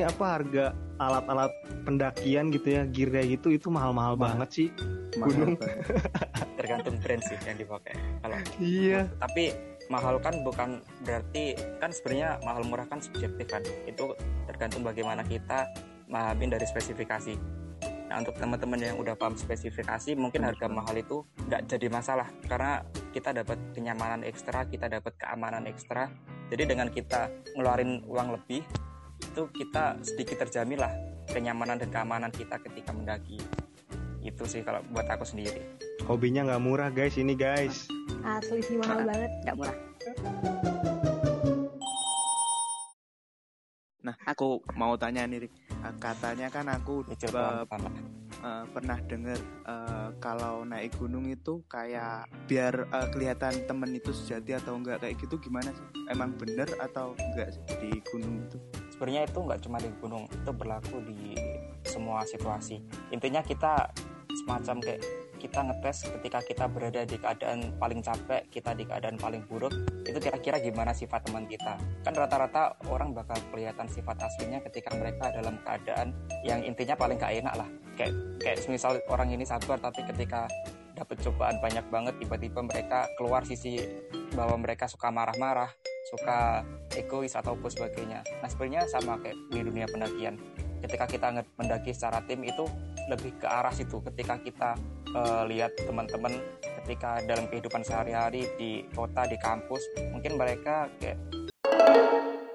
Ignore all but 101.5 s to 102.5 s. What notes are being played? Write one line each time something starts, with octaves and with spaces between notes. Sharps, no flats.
C#5
E4
E5
C#4
A#4